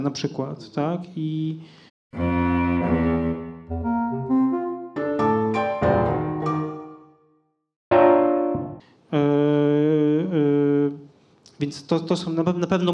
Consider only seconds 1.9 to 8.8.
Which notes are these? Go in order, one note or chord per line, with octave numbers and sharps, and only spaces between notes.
F2
E2
E2
A#3
C3
C4
F4
D4 A4
A2 A4 A5 D6
D5 G5 C6 D7
E1 C2 A#2 F#4 C5 D5
D#3 F#4
D#3 D6
D4 F4 C#5 E5 G5 A#5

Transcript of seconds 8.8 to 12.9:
e, e, więc to, to są, na pewno